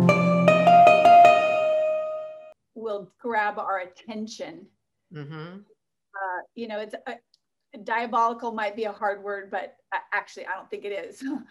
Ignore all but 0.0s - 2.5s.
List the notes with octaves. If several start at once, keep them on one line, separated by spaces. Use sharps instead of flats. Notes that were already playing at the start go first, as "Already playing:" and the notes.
Already playing: C3 F3 C4
D5
D#5
F5
D#5
F5
D#5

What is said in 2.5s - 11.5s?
will grab our attention. Mm-hmm. Uh, you know, it's uh, diabolical might be a hard word, but actually, I don't think it is.